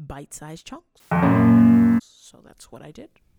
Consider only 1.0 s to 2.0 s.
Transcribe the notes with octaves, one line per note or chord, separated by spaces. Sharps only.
F2
F#2 A#2 A#3